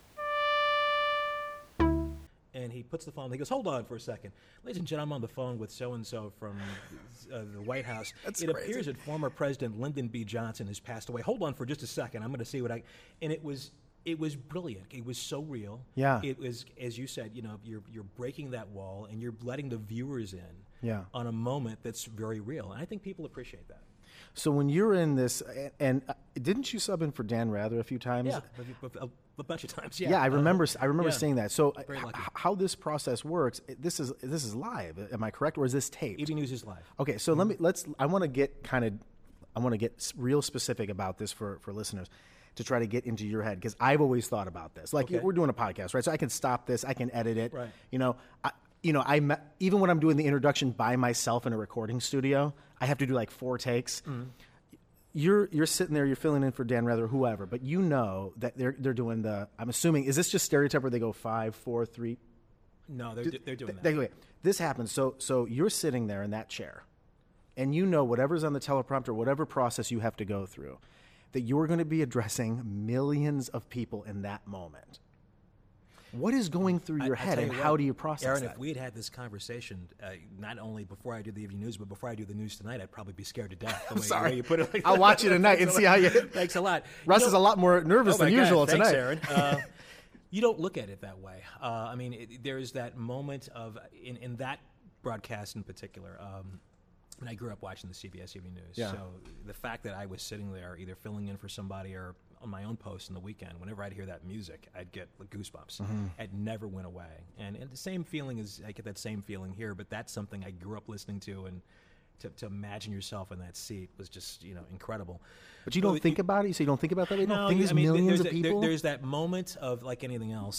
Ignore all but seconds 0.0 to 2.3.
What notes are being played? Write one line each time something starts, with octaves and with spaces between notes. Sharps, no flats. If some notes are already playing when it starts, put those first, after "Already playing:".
D5
D2 E4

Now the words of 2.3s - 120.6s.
And he puts the phone. He goes, "Hold on for a second, ladies and gentlemen. I'm on the phone with so and so from uh, the White House. That's it crazy. appears that former President Lyndon B. Johnson has passed away. Hold on for just a second. I'm going to see what I." And it was it was brilliant. It was so real. Yeah. It was, as you said, you know, you're you're breaking that wall and you're letting the viewers in. Yeah. On a moment that's very real, and I think people appreciate that. so when you're in this, and, and uh, didn't you sub in for Dan Rather a few times? Yeah, a, a- bunch of times. Yeah, Yeah, I remember. I remember Yeah. seeing that. So, uh, h- how this process works? This is this is live. Am I correct, or is this taped? Evening News is live. Okay, so let me let's. I want to get kind of. I want to get real specific about this for for listeners. to try to get into your head because I've always thought about this. Like Okay. we're doing a podcast, right? So I can stop this, I can edit it. Right. You know, I, you know, I even when I'm doing the introduction by myself in a recording studio, I have to do like four takes. Mm-hmm. You're you're sitting there, you're filling in for Dan Rather, whoever, but you know that they're they're doing the. I'm assuming is this just stereotype where they go five, four, three, No, they're, they're doing that. Th- This happens. So so you're sitting there in that chair, and you know whatever's on the teleprompter, whatever process you have to go through, that you're going to be addressing millions of people in that moment. What is going through your I- head, and you how do you process Aaron, that? if we had had this conversation, uh, not only before I do the evening news, but before I do the news tonight, I'd probably be scared to death. The way, sorry. you put it. Like I'll watch you tonight and see how you- Thanks a lot. Russ You is a lot more nervous Oh than God, usual thanks, tonight. Aaron. Uh, you don't look at it that way. Uh, I mean, it, there is that moment of in, in that broadcast in particular. Um, and I grew up watching the CBS Evening News, Yeah. so the fact that I was sitting there either filling in for somebody or on my own post in the weekend, whenever I'd hear that music, I'd get the goosebumps. Mm-hmm. It never went away, and, and the same feeling is I get that same feeling here. But that's something I grew up listening to, and to, to imagine yourself in that seat was just you know incredible. but you don't Well, think about it. So you don't think about that. You don't no, think there's I mean, millions there's of there- people. there's that moment of like anything else.